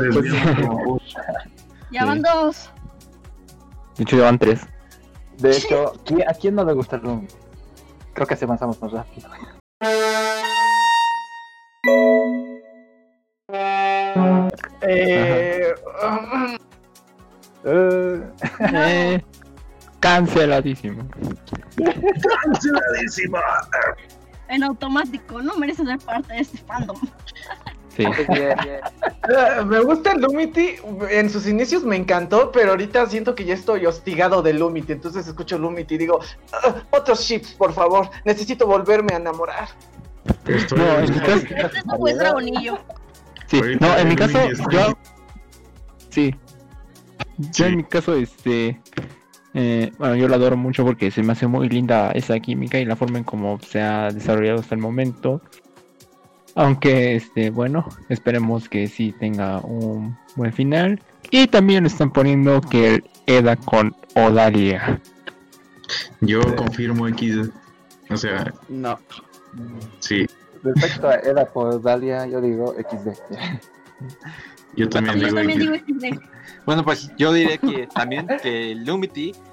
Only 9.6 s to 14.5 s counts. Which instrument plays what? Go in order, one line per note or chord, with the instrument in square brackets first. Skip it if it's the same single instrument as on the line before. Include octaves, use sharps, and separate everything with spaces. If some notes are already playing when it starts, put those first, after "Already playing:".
[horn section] A3
A#5
[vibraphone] B3 A4 E5 [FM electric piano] C#5 B6
[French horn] G3
[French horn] C#3 [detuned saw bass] F#3